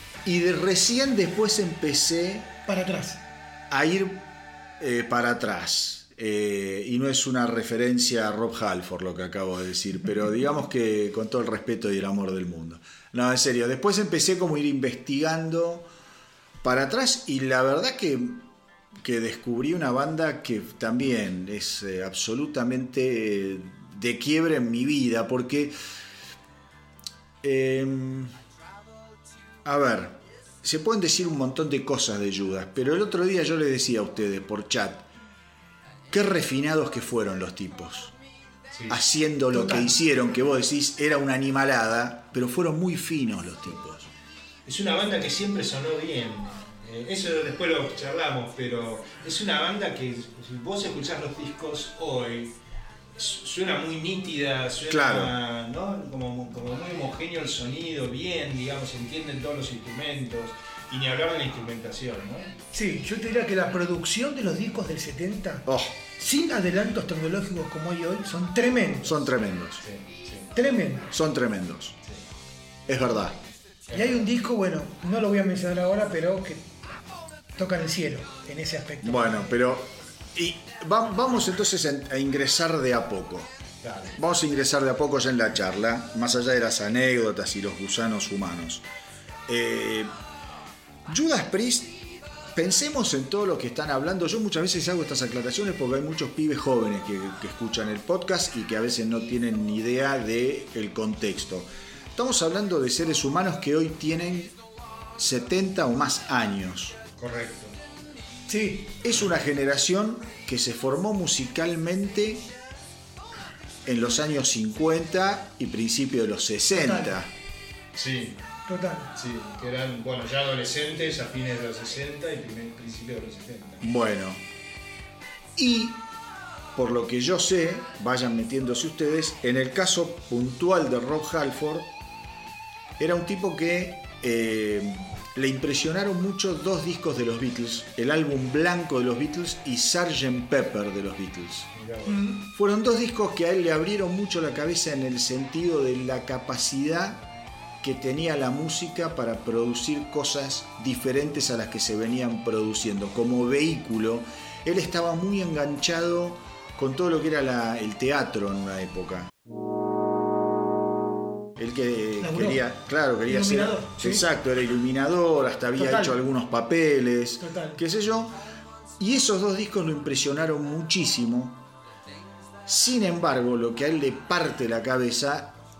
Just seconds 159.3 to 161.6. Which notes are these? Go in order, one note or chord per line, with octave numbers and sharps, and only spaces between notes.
A#2 G#3 D#4 F#4